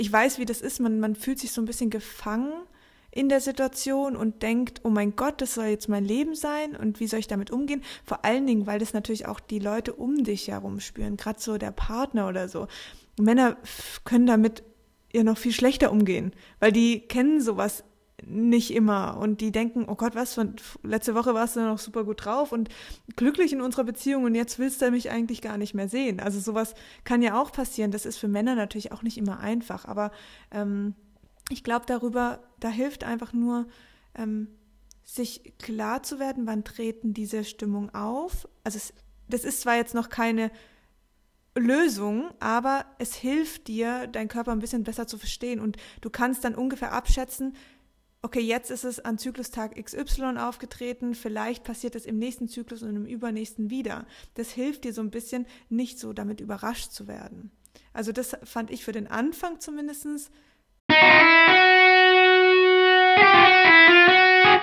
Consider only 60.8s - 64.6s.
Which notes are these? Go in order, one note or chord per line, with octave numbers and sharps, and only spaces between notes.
D#4
F#4
F4
E4
F#4
G#4
G4
F4
F#4
E4
F4
F#4
G#4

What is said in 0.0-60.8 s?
Ich weiß, wie das ist. Man, man fühlt sich so ein bisschen gefangen in der Situation und denkt, oh mein Gott, das soll jetzt mein Leben sein und wie soll ich damit umgehen? Vor allen Dingen, weil das natürlich auch die Leute um dich herum spüren, gerade so der Partner oder so. Männer können damit ja noch viel schlechter umgehen, weil die kennen sowas nicht immer und die denken, oh Gott, was, von letzte Woche warst du noch super gut drauf und glücklich in unserer Beziehung und jetzt willst du mich eigentlich gar nicht mehr sehen. Also sowas kann ja auch passieren. Das ist für Männer natürlich auch nicht immer einfach, aber ähm, ich glaube darüber, da hilft einfach nur, ähm, sich klar zu werden, wann treten diese Stimmung auf. Also es, das ist zwar jetzt noch keine Lösung, aber es hilft dir, deinen Körper ein bisschen besser zu verstehen und du kannst dann ungefähr abschätzen, okay, jetzt ist es an Zyklustag XY aufgetreten, vielleicht passiert es im nächsten Zyklus und im übernächsten wieder. Das hilft dir so ein bisschen, nicht so damit überrascht zu werden. Also das fand ich für den Anfang zumindestens